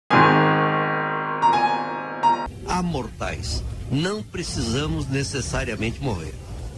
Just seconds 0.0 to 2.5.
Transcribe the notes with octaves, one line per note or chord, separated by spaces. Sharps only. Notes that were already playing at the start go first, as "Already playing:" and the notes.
G#1 G#2 D#3 G#5
A#5
G#5
A#5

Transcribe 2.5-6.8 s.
amortais. Não precisamos necessariamente morrer.